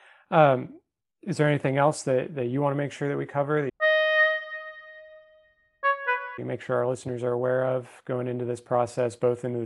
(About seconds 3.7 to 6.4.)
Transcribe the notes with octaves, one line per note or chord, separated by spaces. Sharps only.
D#5
C#5
B4